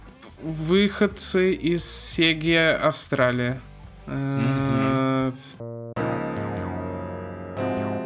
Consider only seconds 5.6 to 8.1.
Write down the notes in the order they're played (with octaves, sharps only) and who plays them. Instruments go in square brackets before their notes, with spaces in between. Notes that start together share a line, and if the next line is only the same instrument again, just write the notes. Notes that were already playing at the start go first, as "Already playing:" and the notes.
Already playing: [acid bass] A#2
[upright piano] C#2 C#3 F3 A#3 D#4 [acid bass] A#2
[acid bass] G#2
F#2
[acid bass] G#2 [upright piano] C3 F3 G#3 C4 F#4
[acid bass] G#2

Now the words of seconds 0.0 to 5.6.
выходцы из Сеги Австралия. Mm-hmm.